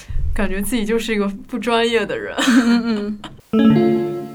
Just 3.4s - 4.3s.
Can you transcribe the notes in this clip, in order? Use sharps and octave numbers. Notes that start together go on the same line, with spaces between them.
A3
C#4
A3
D3
F4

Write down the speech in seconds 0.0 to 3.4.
感觉自己就是一个不专业的人。嗯